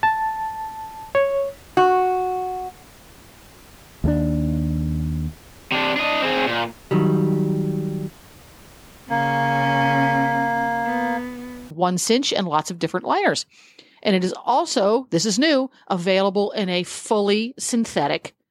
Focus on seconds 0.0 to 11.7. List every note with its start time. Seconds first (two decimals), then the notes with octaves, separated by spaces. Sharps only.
0.03 A5
1.15 C#5
1.77 F#4
4.04 D#2 G#3 D4
5.72 C3 D4
5.96 D4 D#5
6.22 C4 G#4
6.47 A#2
6.91 D#3 F#3 G3
9.10 C#3 A#3 C#4
10.85 B3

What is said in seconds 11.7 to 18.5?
one cinch and lots of different liners. And it is also, this is new, available in a fully synthetic